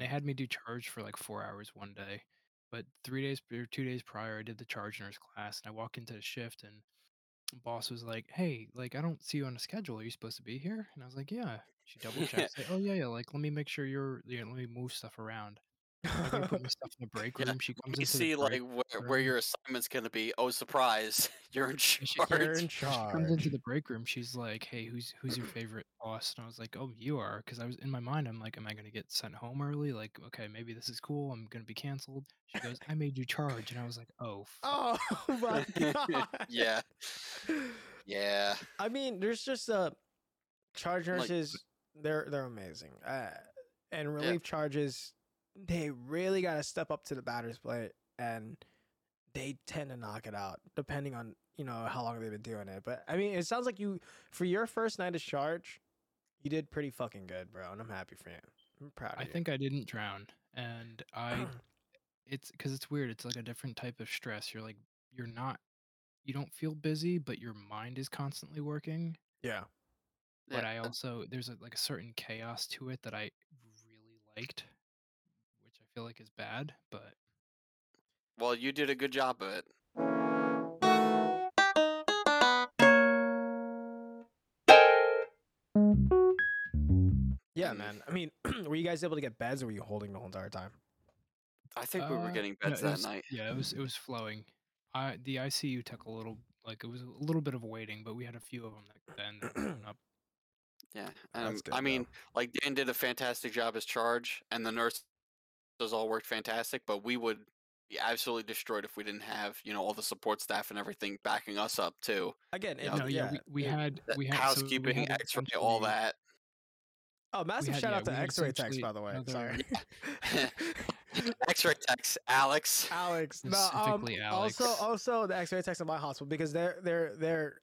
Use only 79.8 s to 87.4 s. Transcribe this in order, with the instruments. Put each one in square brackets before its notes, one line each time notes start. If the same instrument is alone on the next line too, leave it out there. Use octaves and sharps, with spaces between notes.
[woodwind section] B2 D3 E3 [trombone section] A#3 C#4
[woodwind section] D#3 E3 [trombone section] A3 [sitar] F#4
[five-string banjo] G4
D#4
G#4
D4
B3
[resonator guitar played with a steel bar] A#3 C#5
A4 A#4 C5 D#5 G5 G#5
[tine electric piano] G#3
C2
F#4
G#6
D2
F#2
C2